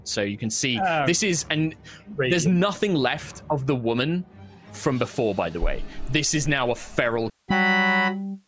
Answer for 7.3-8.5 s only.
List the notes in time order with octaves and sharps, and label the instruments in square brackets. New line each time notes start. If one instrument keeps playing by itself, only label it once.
[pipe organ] F#3 B5 [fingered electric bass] G3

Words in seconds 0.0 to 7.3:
so you can see Oh. this is and there's nothing left of the woman from before by the way this is now a feral